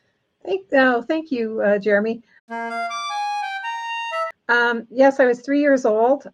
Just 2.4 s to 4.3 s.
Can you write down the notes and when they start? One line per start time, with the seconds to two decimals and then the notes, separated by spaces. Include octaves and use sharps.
2.50 A#3
2.70 F5
2.90 D6
3.10 G#5
3.42 G5
3.64 A#5
4.12 E5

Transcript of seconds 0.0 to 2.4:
Thank, oh, thank you, uh, Jeremy.